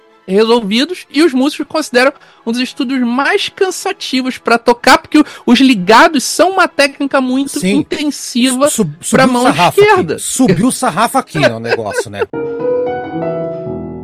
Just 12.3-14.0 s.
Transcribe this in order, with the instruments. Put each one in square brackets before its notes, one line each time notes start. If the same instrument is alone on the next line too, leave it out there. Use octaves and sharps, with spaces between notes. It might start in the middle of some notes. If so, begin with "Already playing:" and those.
[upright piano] C#3 A#4
C#3 B4
C#3 F#5
F#5
E3
E5
F#3
E1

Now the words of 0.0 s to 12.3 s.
resolvidos e os músicos consideram um dos estudos mais cansativos para tocar, porque os ligados são uma técnica muito Sim. intensiva para a mão esquerda. Aqui. Subiu o sarrafo aqui no negócio, né?